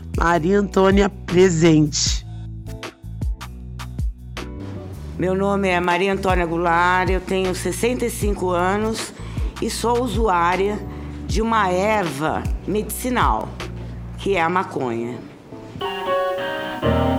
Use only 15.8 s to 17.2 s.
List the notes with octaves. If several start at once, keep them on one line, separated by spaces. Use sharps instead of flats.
F#4 G4 A#5
F#4 C#5
B2 D#4
E1 E2 C3 A#3 D5 D#5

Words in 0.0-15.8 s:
Maria Antônia presente. Meu nome é Maria Antônia Goulart, eu tenho 65 anos e sou usuária de uma erva medicinal, que é a maconha.